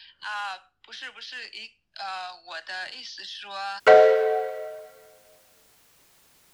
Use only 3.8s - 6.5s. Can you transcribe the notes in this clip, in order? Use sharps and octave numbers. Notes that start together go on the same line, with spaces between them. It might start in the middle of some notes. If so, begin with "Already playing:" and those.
A4 C5 D#5 F#5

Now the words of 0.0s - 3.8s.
啊，不是不是一呃，我的意思说